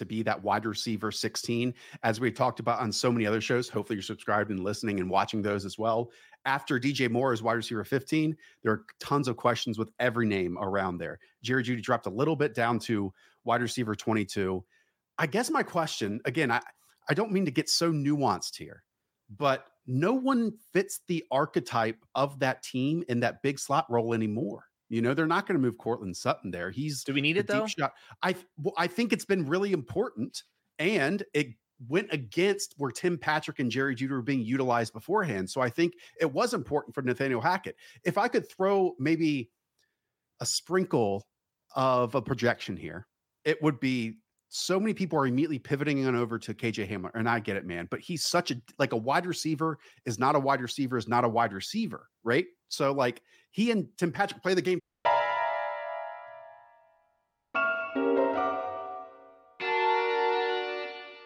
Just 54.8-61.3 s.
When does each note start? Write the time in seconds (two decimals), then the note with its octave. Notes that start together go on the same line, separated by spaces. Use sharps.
55.05 D5 E5 F5 G#5 A#5 B5
57.54 E5 C#6 F6 E7
57.95 C#4 G4 A#4
58.16 C5 E5 A#5
58.33 E5 F#5 D6
59.61 D4 F4 F#4 A#4 A5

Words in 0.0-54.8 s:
to be that wide receiver 16, as we've talked about on so many other shows. Hopefully, you're subscribed and listening and watching those as well. After DJ Moore is wide receiver 15, there are tons of questions with every name around there. Jerry Jeudy dropped a little bit down to wide receiver 22. I guess my question again, I, I don't mean to get so nuanced here, but no one fits the archetype of that team in that big slot role anymore. You know, they're not going to move Courtland Sutton there. He's do we need it though? Shot. I well, I think it's been really important, and it went against where Tim Patrick and Jerry Jeudy were being utilized beforehand. So I think it was important for Nathaniel Hackett. If I could throw maybe a sprinkle of a projection here, it would be so many people are immediately pivoting on over to KJ Hamler, and I get it, man. But he's such a like a wide receiver is not a wide receiver is not a wide receiver, right? So like he and Tim Patrick play the game